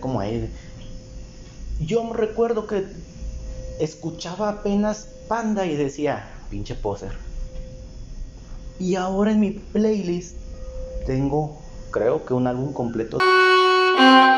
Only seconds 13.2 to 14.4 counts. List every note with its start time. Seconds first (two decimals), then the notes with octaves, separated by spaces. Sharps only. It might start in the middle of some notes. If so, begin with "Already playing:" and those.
Already playing: F#4
13.96 C4